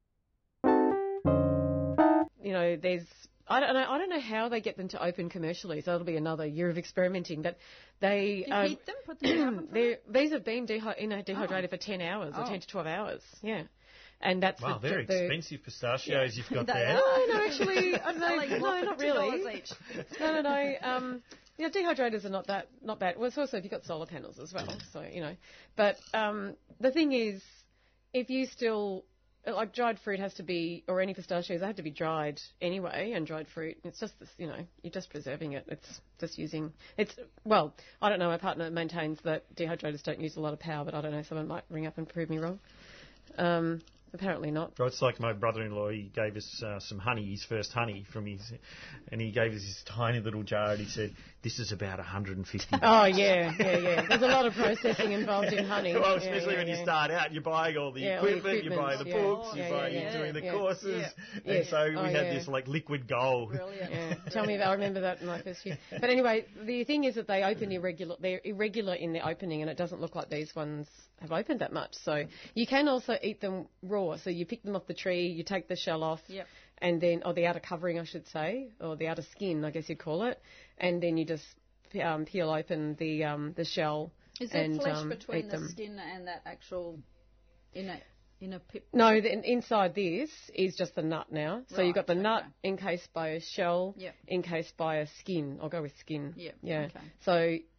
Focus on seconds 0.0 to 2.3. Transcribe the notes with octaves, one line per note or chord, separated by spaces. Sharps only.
C4 D#4 F#4 A4 A5
G4
F2 D3 C#4 C5 D#5
D#4 E4 E5 F#5 A5